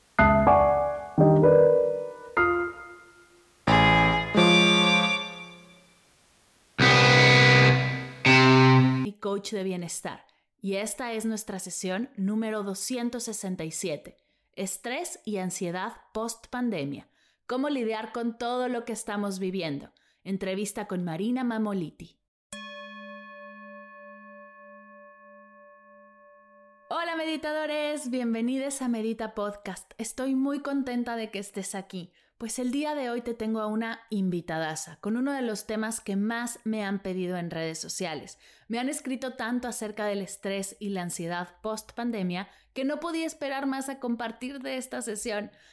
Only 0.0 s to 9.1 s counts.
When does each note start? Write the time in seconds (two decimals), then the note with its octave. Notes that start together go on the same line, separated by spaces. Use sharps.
0.19 C#2 E5 A5 D#6 F#6 C7
0.47 D5 F#5 G#5 C#6 D6
1.18 D#3 G3 D4 G4 D#5
1.42 A#4 B4 D5
2.37 F4 D#6 F6 C7
3.67 A1 G#4
4.34 F3 G#3 C#5 D6
6.80 C2 B3
8.26 C3